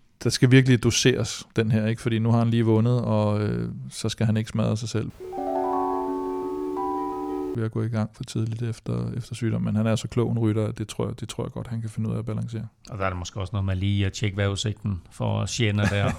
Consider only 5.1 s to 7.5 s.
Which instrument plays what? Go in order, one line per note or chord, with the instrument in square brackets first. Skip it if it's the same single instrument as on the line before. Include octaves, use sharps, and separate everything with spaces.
[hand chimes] F#4 A4
G5
C#4 D5 F#5
E5 G5
F#4 F#5 A5
A4 G5 B5
C#4 A5 C#6
F#4 A4
C#4
F#4 A4
D4
F#4 A4
D4 G5 B5
F#4 A4
D4
F#4 A4